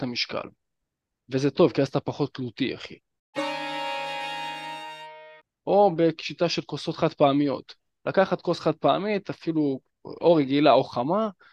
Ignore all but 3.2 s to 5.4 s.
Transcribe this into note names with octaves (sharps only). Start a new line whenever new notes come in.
C4 D4 D#4 A#4 C#5 G#5 A#5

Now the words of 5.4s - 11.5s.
או בשיטה של כוסות חד פעמיות. לקחת כוס חד פעמית, אפילו או רגילה או חמה,